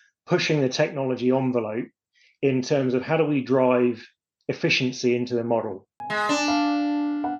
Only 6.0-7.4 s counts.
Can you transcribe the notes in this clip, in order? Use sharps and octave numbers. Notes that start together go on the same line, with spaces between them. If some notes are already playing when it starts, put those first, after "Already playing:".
Already playing: G#5
G#3
D4
F5
F#5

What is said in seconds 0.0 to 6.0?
pushing the technology envelope in terms of how do we drive efficiency into the model.